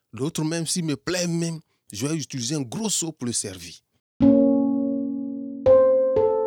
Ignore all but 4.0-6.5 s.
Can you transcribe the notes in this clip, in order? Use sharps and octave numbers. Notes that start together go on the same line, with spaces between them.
A#3 C#4
C5
A4